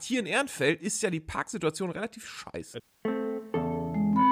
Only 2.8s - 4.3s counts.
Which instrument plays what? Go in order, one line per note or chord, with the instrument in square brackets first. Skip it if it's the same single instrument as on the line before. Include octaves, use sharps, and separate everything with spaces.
[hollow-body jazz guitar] A3 C4
E2 C#3 A4
[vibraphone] G#3
C4 B5